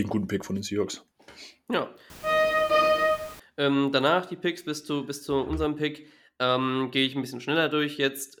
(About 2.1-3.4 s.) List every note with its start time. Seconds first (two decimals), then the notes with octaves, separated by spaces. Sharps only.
2.25 D#5
2.70 D#5